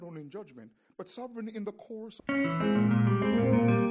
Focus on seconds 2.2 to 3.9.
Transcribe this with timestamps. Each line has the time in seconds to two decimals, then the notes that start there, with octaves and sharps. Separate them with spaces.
2.29 C#4
2.44 E3
2.60 G#3 C4
2.75 A#2
2.91 A#2
3.07 G3
3.21 G#3 C4
3.32 A#3
3.38 A#2
3.43 C4
3.52 A#2 A#3
3.68 G3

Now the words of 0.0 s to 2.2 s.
only in judgment, but sovereign in the course